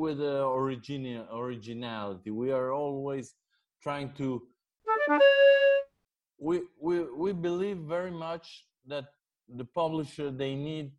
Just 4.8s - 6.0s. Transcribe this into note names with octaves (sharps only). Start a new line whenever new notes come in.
A4
D5
D4
C#5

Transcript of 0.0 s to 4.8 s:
with the original originality. We are always trying to.